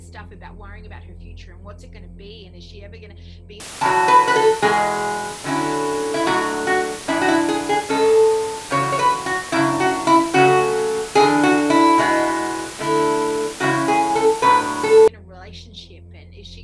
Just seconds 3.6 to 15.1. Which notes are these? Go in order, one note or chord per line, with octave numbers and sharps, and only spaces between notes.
E2 B2 F#3 A5
B4
B4
A4
E2 B2 G#3 G#4
D3 F#3 C#4 E4
E4
B2 F#3 A3 D4 F#4
F#4
G#2 E3 B3 D4 E4
F#4
E4
G#4
G#4
G#2 G#3 C#4 A4
E2 C#3 F#3 C#5
C#5
B4
F#4
F#2 C#3 D4 E4
F#4
E4
C#3 F#3 A3 F#4
E2 D3 G#3 D4 G#4
F#4
E4
B2 G#3 B3 E4
D3 A3 E4
E2 C#3 G#3 C#4 E4 F#4
G#4
A4
A2 F#3 B3 D4 B4
A4